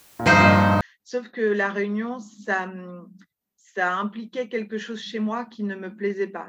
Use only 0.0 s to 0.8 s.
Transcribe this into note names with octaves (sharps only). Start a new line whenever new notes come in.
A#2
G2 F3 D#4 C5
A#2
G2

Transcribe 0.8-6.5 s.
Sauf que la réunion, ça, impliquait quelque chose chez moi qui ne me plaisait pas.